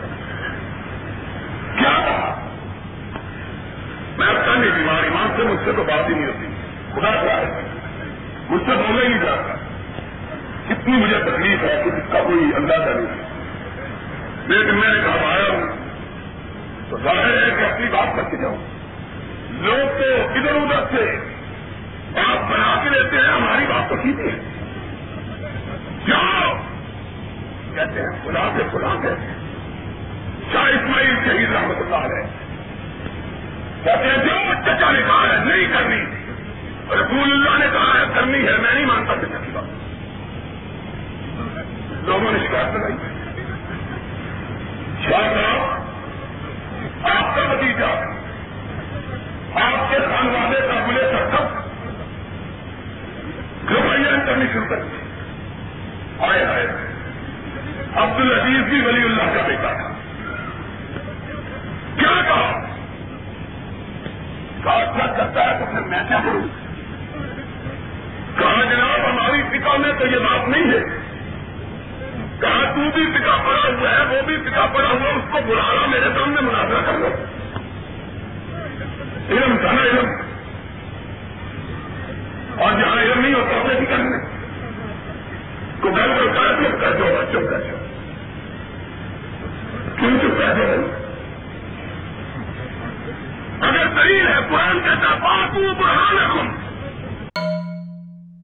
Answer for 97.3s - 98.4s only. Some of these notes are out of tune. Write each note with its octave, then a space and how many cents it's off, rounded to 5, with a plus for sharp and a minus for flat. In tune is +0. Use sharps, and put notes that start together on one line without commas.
F3 -25 D#5 +0 B5 +0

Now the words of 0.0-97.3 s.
کیا کہا؟ میں اچھا نہیں بیمار، ایمان سے مجھ سے تو بات ہی نہیں ہوتی۔ خدا کیا ہے؟ مجھ سے بولے ہی نہیں جاتا کتنی مجھے تکلیف ہے، کچھ اس کا کوئی اندازہ نہیں۔ لیکن میں کہا آیا ہوں۔ تو ظاہر ہے کہ اپنی بات کر کے جاؤں۔ لوگ تو ادھر ادھر سے بات بنا کے لیتے ہیں، ہماری بات تو سیدھی ہے۔ جاؤ! کہتے ہیں خدا سے خدا کہتے ہیں۔ شاہ اسماعیل شہید رحمت اللہ ہے کہتے ہیں، جو چچا نے کہا ہے، نہیں کرنی۔ رسول اللہ نے کہا ہے، کرنی ہے۔ میں نہیں مانتا چچا کی بات۔ لوگوں نے شکایت لگائی شاہ صاحب، آپ کا بتیجا آپ کے والے کا بلے سب روپیہ کرنی شروع کر دی۔ آئے آئے۔ عبد العزیز بھی ولی اللہ کا بیٹا تھا کیا کہا؟ کیا کرتا ہے تو پھر میں کیا کروں؟ کہا جناب، ہماری پتا میں تو یہ بات نہیں ہے۔ کہا تو بھی پکا پڑا ہوا ہے، وہ بھی پکا پڑا ہوا اس کو بلانا میرے سامنے مناظرہ کر لو۔ علم تھا نا علم۔ اور جہاں علم نہیں ہوتا اسے بھی کرنے تو گھر پر کہا چپ کر دو چپ کر دو۔ کیوں چپ کر دو اگر صحیح ہے قرآن کہتا باپو بڑھانا کم